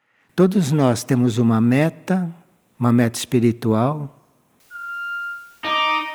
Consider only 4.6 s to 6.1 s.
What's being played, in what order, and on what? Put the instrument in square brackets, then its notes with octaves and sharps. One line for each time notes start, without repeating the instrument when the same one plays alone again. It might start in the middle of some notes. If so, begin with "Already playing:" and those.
[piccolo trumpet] F6
[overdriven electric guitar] D#4 [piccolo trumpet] D6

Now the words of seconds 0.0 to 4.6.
Todos nós temos uma meta, uma meta espiritual,